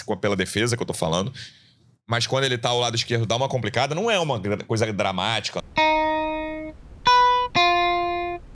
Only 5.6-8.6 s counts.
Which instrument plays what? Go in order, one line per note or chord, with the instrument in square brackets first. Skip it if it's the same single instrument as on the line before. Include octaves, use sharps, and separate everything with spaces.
[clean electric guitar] D#4
B4
F4